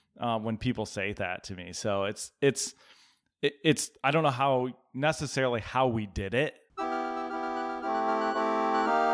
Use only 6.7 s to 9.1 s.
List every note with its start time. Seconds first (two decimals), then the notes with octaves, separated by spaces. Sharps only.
6.78 B3 E4 G4 E6
6.92 F6
7.04 F6
7.16 E6
7.30 B3 E4 G4 F6
7.42 F6
7.56 F#6
7.69 F6
7.82 A3 C4 E4 G4 F6
7.94 F#6
8.08 F6
8.21 F#6
8.34 A3 C4 E4 G4
8.74 F#6
8.85 A#3 D#4 G4 F6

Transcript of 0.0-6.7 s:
Uh, when people say that to me, so it's it's it, it's I don't know how necessarily how we did it.